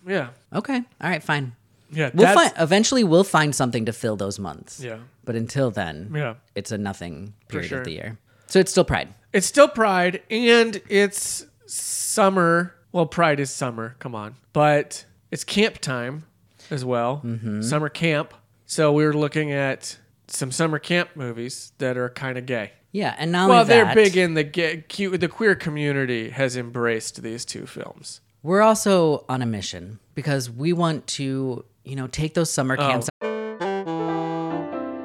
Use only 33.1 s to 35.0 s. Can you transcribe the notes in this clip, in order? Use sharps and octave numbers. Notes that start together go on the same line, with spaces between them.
A3 B4 D5
F3
G3
E3
A4
E4 G4
D4 F4
C4 E4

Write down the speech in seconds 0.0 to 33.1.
Yeah, Okay. All right, fine. yeah. We'll find eventually we'll find something to fill those months. Yeah, But until then, yeah. it's a nothing period sure. of the year. So it's still Pride. It's still Pride and it's summer. Well, Pride is summer. Come on, but it's camp time as well. Mm-hmm. Summer camp. So we were looking at some summer camp movies that are kind of gay. Yeah, and not only Well, they're that, big in the gay, cute, the queer community has embraced these two films. We're also on a mission because we want to, you know, take those summer camps